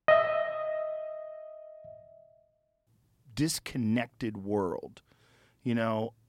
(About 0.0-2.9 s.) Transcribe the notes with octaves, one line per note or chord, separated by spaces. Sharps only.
D#5 E5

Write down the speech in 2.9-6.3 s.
disconnected world you know